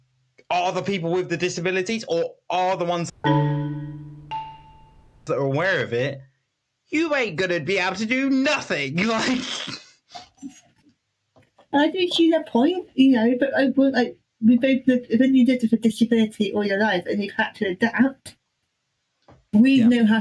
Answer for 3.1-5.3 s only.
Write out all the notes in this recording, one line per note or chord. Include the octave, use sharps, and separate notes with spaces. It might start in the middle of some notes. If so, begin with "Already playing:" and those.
D3 D4 D#4 C#5
A5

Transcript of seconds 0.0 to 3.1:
are the people with the disabilities or are the ones